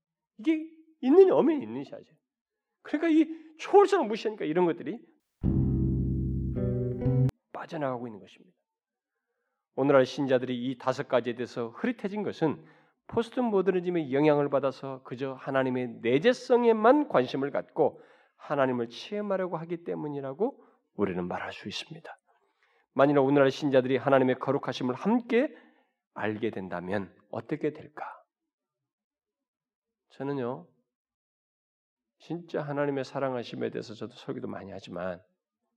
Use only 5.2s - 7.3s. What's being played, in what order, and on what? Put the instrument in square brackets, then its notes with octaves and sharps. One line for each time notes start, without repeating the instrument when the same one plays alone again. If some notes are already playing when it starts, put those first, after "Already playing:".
[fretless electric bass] F#1 C2
B2 G3
C3 B3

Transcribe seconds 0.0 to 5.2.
이게 있느냐 없느냐 있는 샷이에요. 그러니까 이 초월성을 무시하니까 이런 것들이